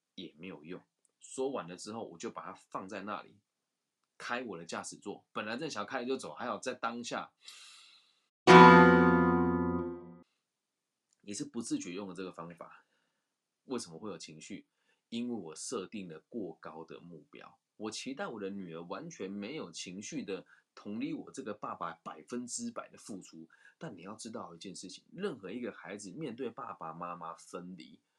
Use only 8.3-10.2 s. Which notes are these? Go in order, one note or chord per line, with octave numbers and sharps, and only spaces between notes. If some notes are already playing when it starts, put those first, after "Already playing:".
F2 G#2 F3 B3 F#4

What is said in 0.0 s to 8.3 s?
也没有用。说完了之后，我就把它放在那里，开我的驾驶座。本来正想开就走，还好在当下